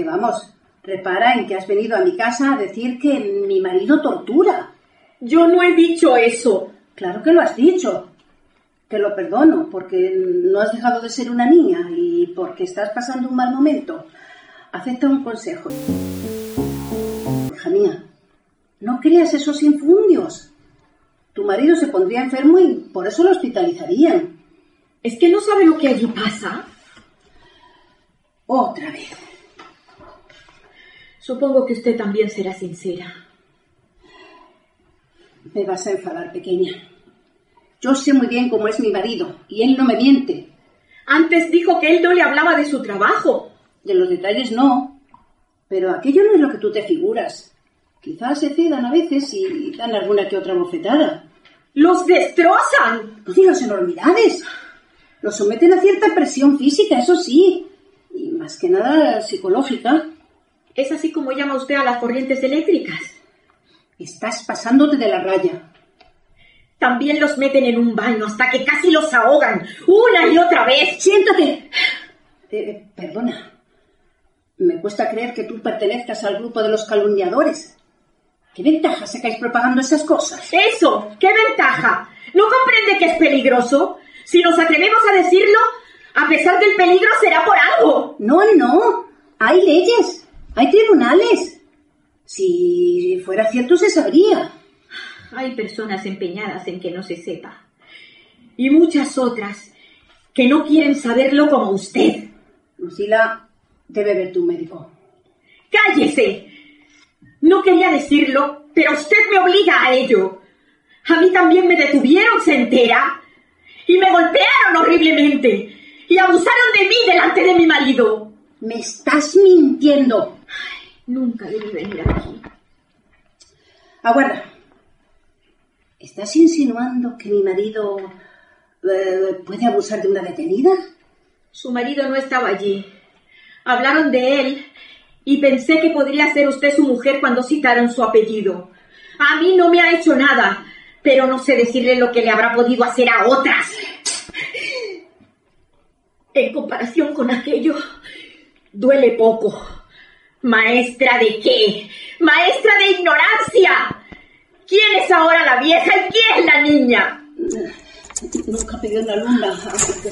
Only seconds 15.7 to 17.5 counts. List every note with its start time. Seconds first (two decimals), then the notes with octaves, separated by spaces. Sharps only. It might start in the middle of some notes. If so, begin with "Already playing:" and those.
Already playing: D3 C4
15.88 F#2
16.23 A3
16.57 C#2
16.91 A3
17.26 C3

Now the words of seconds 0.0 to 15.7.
vamos, repara en que has venido a mi casa a decir que mi marido tortura. Yo no he dicho eso. Claro que lo has dicho. Te lo perdono porque no has dejado de ser una niña y porque estás pasando un mal momento. Acepta un consejo,